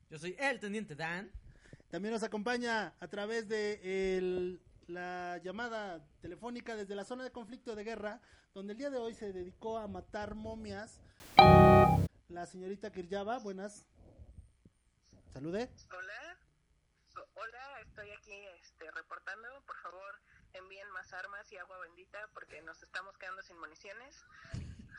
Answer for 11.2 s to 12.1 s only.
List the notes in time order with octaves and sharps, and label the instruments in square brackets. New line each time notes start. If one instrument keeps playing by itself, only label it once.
[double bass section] G1 F#2 E3 [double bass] C2 [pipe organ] F#4 D#5 [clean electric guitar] G5 G#5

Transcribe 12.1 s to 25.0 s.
la señorita Kiryaba. Buenas. Salude. Hola. Hola, estoy aquí este, reportando. Por favor, envíen más armas y agua bendita porque nos estamos quedando sin municiones.